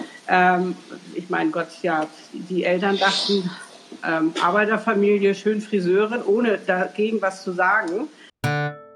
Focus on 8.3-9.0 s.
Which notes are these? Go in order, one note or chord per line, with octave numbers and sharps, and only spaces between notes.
D3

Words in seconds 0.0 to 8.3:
ähm, ich meine, Gott, ja, die Eltern dachten, ähm, Arbeiterfamilie, schön Friseurin, ohne dagegen was zu sagen.